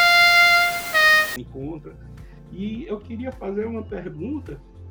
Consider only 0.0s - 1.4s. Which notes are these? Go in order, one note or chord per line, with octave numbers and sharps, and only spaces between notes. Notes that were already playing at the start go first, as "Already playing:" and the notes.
Already playing: F5
D#5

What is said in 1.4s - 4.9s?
encontra. E eu queria fazer uma pergunta,